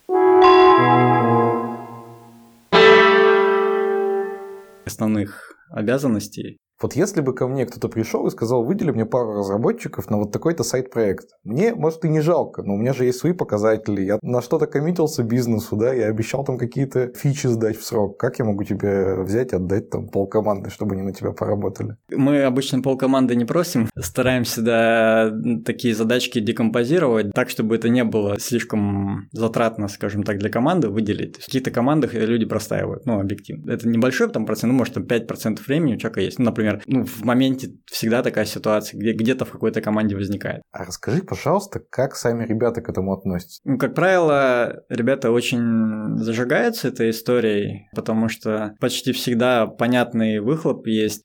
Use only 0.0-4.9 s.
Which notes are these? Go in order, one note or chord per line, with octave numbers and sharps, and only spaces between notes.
E4 F#4 G#4
F#5 C6
B2
A#2
G3 A3 G4